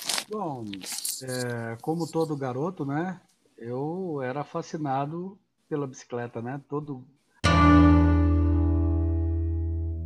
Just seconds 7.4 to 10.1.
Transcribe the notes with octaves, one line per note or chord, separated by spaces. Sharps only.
E2 D4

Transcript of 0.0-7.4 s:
Bom, é, como todo garoto, né, eu era fascinado pela bicicleta, né? Todo,